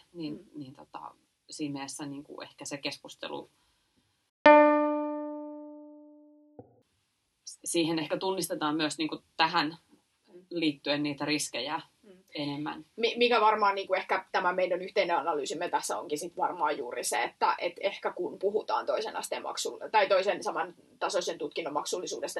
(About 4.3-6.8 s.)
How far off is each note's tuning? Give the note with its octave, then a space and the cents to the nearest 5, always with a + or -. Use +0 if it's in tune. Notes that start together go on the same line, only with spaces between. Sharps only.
D4 +25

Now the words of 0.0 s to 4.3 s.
Niin, Mm. niin tota, siinä mielessä niin kuin ehkä se keskustelu,